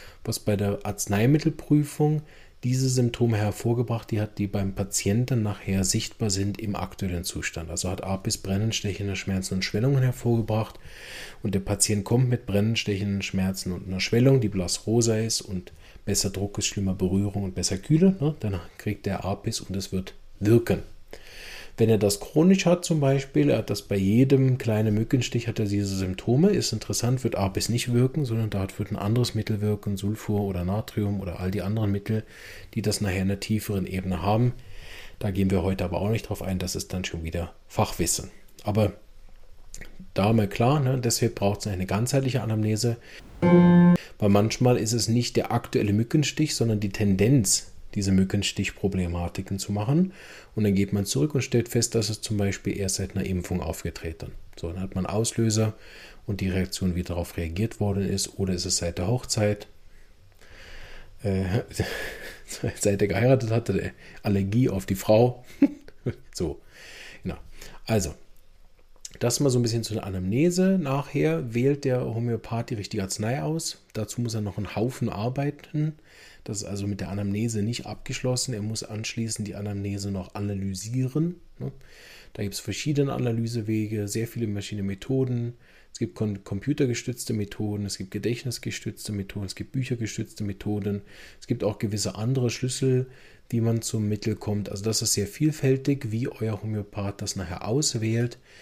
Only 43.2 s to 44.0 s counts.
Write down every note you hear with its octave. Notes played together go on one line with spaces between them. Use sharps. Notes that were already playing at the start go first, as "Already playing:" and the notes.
F3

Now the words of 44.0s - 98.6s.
weil manchmal ist es nicht der aktuelle Mückenstich, sondern die Tendenz, diese Mückenstichproblematiken zu machen. Und dann geht man zurück und stellt fest, dass es zum Beispiel erst seit einer Impfung aufgetreten. So, dann hat man Auslöser und die Reaktion, wie darauf reagiert worden ist, oder ist es seit der Hochzeit, äh, seit er geheiratet hatte, Allergie auf die Frau. so, genau. Also, das mal so ein bisschen zu der Anamnese. Nachher wählt der Homöopath die richtige Arznei aus. Dazu muss er noch einen Haufen arbeiten. Das ist also mit der Anamnese nicht abgeschlossen. Er muss anschließend die Anamnese noch analysieren. Ne? Da gibt es verschiedene Analysewege, sehr viele verschiedene Methoden. Es gibt computergestützte Methoden, es gibt gedächtnisgestützte Methoden, es gibt büchergestützte Methoden. Es gibt auch gewisse andere Schlüssel, wie man zum Mittel kommt. Also das ist sehr vielfältig, wie euer Homöopath das nachher auswählt.